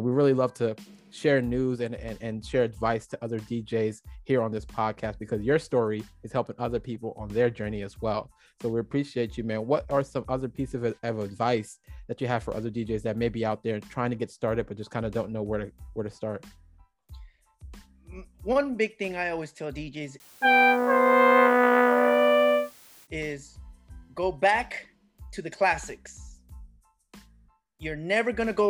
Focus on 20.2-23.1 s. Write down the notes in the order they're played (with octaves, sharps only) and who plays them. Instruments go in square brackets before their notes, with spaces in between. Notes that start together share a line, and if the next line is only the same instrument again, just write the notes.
[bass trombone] B3 [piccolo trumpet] G5
[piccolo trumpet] C5
D5